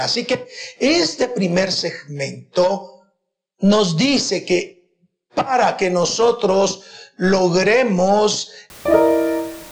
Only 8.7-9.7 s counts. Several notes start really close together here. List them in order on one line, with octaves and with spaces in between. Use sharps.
D5 E4 D#5 A#4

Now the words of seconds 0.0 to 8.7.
Así que este primer segmento nos dice que para que nosotros logremos